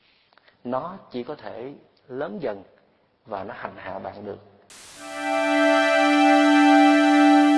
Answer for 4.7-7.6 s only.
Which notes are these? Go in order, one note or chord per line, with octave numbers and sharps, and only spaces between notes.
D4 E5 G5